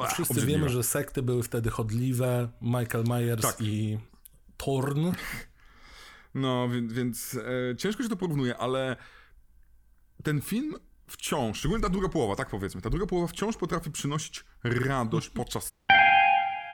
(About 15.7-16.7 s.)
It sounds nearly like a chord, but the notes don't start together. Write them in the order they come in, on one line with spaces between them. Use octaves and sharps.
G5 F5 G#5